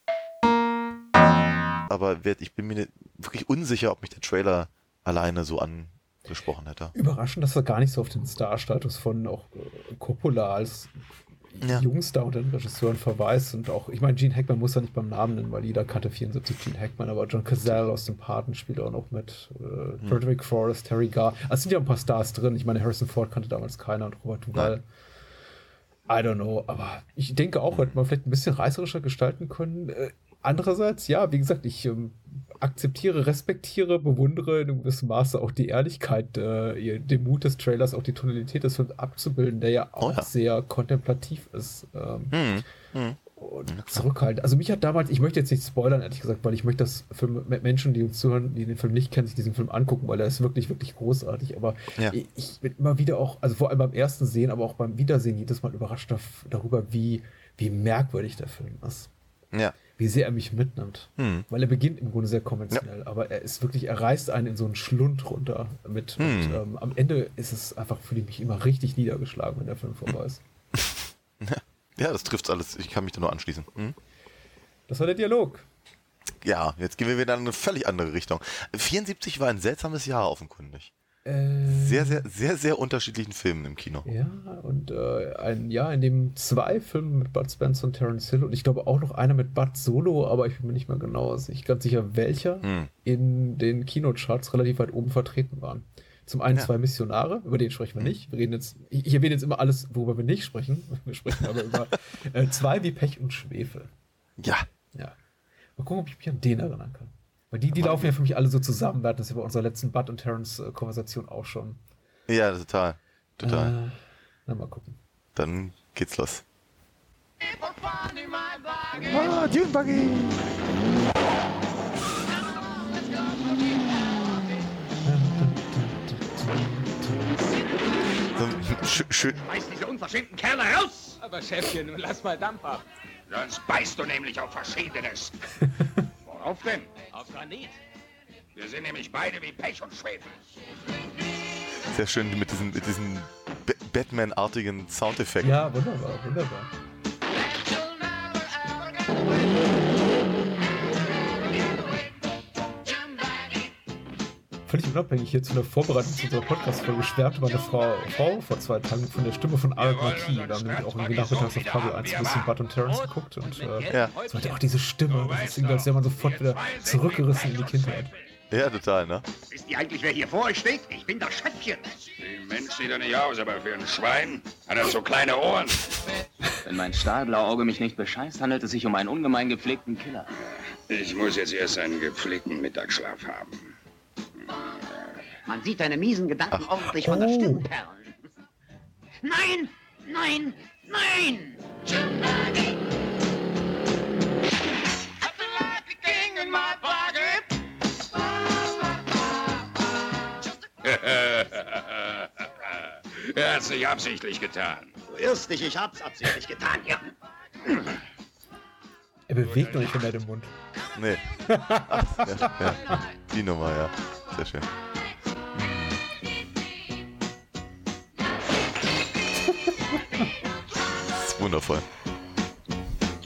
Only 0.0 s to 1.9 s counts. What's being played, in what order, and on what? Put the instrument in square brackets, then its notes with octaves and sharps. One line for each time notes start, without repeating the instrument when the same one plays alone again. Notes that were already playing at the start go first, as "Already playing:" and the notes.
[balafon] E5
[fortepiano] A#3
[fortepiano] F2 [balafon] E3 A#3 D#5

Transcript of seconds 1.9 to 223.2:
Aber werd- ich bin mir wirklich unsicher, ob mich der Trailer alleine so angesprochen hätte. Überraschend, dass er gar nicht so auf den Star-Status von auch äh, Coppola als Ja. Jungstar unter den Regisseuren verweist und auch, ich meine, Gene Hackman muss er nicht beim Namen nennen, weil jeder kannte 74 Gene Hackman, aber John Cazale aus dem Paten spielt auch noch mit, äh, Frederick Forrest, Terry Garr. Also sind ja ein paar Stars drin. Ich meine, Harrison Ford kannte damals keiner und Robert Duvall. I don't know, aber ich denke auch, hätte man vielleicht ein bisschen reißerischer gestalten können. Andererseits, ja, wie gesagt, ich ähm, akzeptiere, respektiere, bewundere in einem gewissen Maße auch die Ehrlichkeit, äh, den Mut des Trailers, auch die Tonalität des Films abzubilden, der ja auch Oh ja. sehr kontemplativ ist. Ähm, Hm. Hm. und zurückhaltend. Also mich hat damals, ich möchte jetzt nicht spoilern, ehrlich gesagt, weil ich möchte, dass Film, Menschen, die uns zuhören, die den Film nicht kennen, sich diesen Film angucken, weil er ist wirklich, wirklich großartig. Aber Ja. ich, ich bin immer wieder auch, also vor allem beim ersten Sehen, aber auch beim Wiedersehen jedes Mal überrascht darüber, wie, wie merkwürdig der Film ist. Ja. Wie sehr er mich mitnimmt. Hm. Weil er beginnt im Grunde sehr konventionell, aber er ist wirklich, er reißt einen in so einen Schlund runter mit. Und Hm. ähm, am Ende ist es einfach, fühle ich mich immer richtig niedergeschlagen, wenn der Film vorbei ist. Ja, das trifft alles. Ich kann mich da nur anschließen. Hm? Das war der Dialog. Ja, jetzt gehen wir wieder in eine völlig andere Richtung. 74 war ein seltsames Jahr offenkundig. Äh, Sehr, sehr, sehr, sehr unterschiedlichen Filmen im Kino. Ja, und äh, ein Jahr, in dem zwei Filme mit Bud Spencer und Terence Hill und ich glaube auch noch einer mit Bud Solo, aber ich bin mir nicht mehr genau also nicht ganz sicher, welcher Hm. in den Kinocharts relativ weit oben vertreten waren. Zum einen Ja. zwei Missionare, über den sprechen wir nicht. Wir reden jetzt, ich, ich erwähne jetzt immer alles, worüber wir nicht sprechen. Wir sprechen aber über äh, zwei wie Pech und Schwefel. Ja. Ja. Mal gucken, ob ich mich an den erinnern kann. Weil die, die laufen ja für mich alle so zusammen. Wir hatten das ja bei unserer letzten Bud und Terence äh, Konversation auch schon. Ja, total. Total. Äh, na, mal gucken. Dann geht's los. Ah, Dune Buggy! So, schön, schön, Schmeiß diese unverschämten Kerle raus! Aber Chefchen, nun lass mal Dampf ab. Sonst beißt du nämlich auf Verschiedenes. Worauf denn? Auf Granit. Wir sind nämlich beide wie Pech und Schwefel. sehr schön mit diesen, mit diesen Ba- Batman-artigen Soundeffekten. Ja, wunderbar, wunderbar. Völlig unabhängig jetzt von der Vorbereitung zu unserer Podcast-Folge schwärmte meine Frau, Frau vor zwei Tagen von der Stimme von Alec Marquis. Da haben wir nämlich auch irgendwie nachmittags auf Kabel 1 ein bisschen Bud und Terrence geguckt und äh, Ja. es meinte auch diese Stimme. Das ist irgendwie, als wäre man sofort wieder zurückgerissen in die Kindheit. Ja, total, ne? Wisst ihr eigentlich, wer hier vor euch steht? Ich bin das Chefchen. Wie Mensch sieht er nicht aus, aber für ein Schwein hat er so kleine Ohren. Wenn mein Stahlblauauge mich nicht bescheißt, handelt es sich um einen ungemein gepflegten Killer. Ich muss jetzt erst einen gepflegten Mittagsschlaf haben. Man sieht deine miesen Gedanken ordentlich von der Oh. Stirn perlen. Nein! Nein! Nein! er hat es nicht absichtlich getan. Du irrst dich, ich hab's absichtlich getan, ja. Er bewegt noch nicht, er den Mund. Nee. Ach, ja, ja. Die Nummer, ja. Sehr schön. Das ist wundervoll.